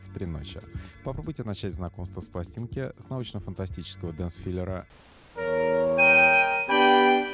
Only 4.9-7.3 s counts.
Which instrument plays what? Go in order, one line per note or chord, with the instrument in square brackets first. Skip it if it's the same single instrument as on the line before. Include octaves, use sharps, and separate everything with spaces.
[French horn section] E2 C#5 [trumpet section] A#4
[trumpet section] G#3 A#4 G5 [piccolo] D#7
[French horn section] B3 G4 [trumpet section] D4 G5 [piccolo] B5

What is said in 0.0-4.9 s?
в три ночи. Попробуйте начать знакомство с пластинки с научно-фантастического dance-филлера